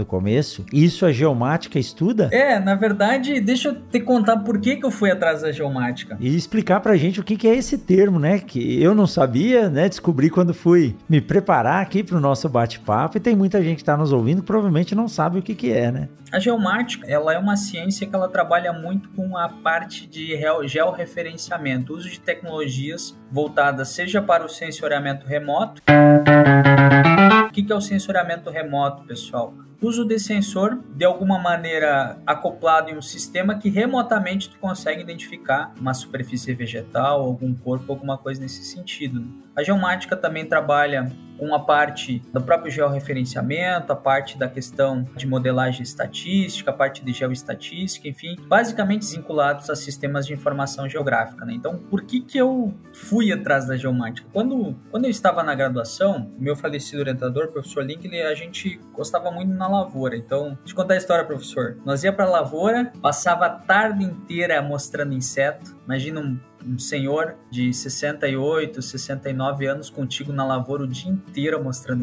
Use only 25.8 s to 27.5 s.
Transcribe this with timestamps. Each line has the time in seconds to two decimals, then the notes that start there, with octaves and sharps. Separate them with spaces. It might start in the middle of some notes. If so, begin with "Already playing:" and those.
25.89 D3
26.27 D3
26.46 C#3
26.65 C#3
26.78 C#3
26.91 C#3
27.05 E3
27.18 G3
27.30 A3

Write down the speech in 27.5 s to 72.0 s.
O que é o sensoriamento remoto, pessoal? Uso de sensor de alguma maneira acoplado em um sistema que remotamente tu consegue identificar uma superfície vegetal, algum corpo, alguma coisa nesse sentido. A geomática também trabalha com a parte do próprio georreferenciamento, a parte da questão de modelagem estatística, a parte de geoestatística, enfim, basicamente vinculados a sistemas de informação geográfica. Né? Então, por que, que eu fui atrás da geomática? Quando, quando eu estava na graduação, o meu falecido orientador, o professor Linkley, a gente gostava muito na lavoura. Então, deixa eu contar a história, professor. Nós ia para a lavoura, passava a tarde inteira mostrando inseto. Imagina um um senhor de 68, 69 anos contigo na lavoura o dia inteiro mostrando